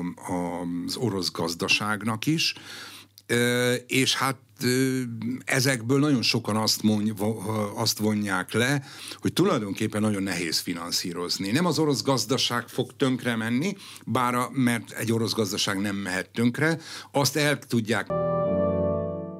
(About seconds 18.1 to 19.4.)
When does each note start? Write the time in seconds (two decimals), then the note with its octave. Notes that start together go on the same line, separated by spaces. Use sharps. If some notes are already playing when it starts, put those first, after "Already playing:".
Already playing: E2 B2 G3 D5
18.45 F#2 E3 A3